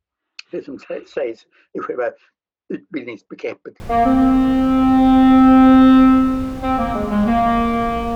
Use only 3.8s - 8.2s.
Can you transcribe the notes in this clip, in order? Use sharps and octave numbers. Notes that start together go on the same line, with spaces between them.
A#3
C4
C4
A#3
G#3
G#3
A#3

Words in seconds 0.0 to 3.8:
Det som sägs i själva utbildningsbegreppet